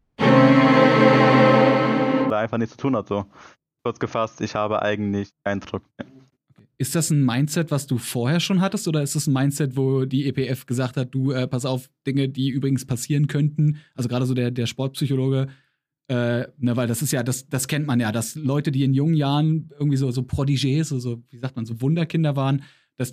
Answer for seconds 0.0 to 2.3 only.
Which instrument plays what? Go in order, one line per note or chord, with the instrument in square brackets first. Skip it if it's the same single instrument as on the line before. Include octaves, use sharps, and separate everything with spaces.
[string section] C3 D#3 A3 C4 C#4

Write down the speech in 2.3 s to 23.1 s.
er einfach nichts zu tun hat. So. Kurz gefasst, ich habe eigentlich keinen Druck mehr. Ist das ein Mindset, was du vorher schon hattest, oder ist das ein Mindset, wo die EPF gesagt hat, du, äh, pass auf, Dinge, die übrigens passieren könnten, also gerade so der, der Sportpsychologe, äh, ne, weil das ist ja, das, das kennt man ja, dass Leute, die in jungen Jahren irgendwie so, so Prodigés, so, wie sagt man, so Wunderkinder waren, dass